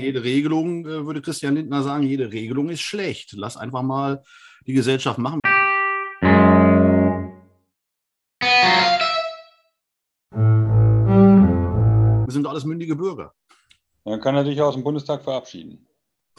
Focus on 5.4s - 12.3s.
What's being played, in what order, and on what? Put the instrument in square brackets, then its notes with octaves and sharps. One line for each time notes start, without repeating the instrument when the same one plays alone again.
[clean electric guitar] G4
F#2 G#3
[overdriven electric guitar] B3
F#3 F4
F5
E5
[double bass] A2
A1
G3
F2
A1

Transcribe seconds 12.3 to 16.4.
Wir sind doch alles mündige Bürger. dann kann er sich aus dem Bundestag verabschieden.